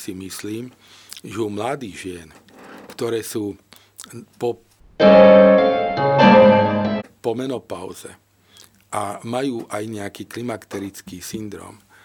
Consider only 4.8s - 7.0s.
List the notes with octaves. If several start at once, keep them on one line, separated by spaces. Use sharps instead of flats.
G3 C#4 A4 C5 D#5
F5
C#3
G3 A#3 D#4 C5 D5 A5
G#2
E5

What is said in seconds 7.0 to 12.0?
po menopauze a majú aj nejaký klimakterický syndrom